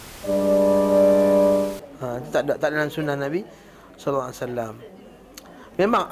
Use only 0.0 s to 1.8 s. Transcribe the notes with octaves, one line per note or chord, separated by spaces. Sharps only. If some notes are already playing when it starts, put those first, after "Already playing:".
G2 G3 G#3 D5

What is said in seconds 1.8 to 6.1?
Ha, tak ada tak ada dalam sunnah Nabi sallallahu alaihi wasallam. Memang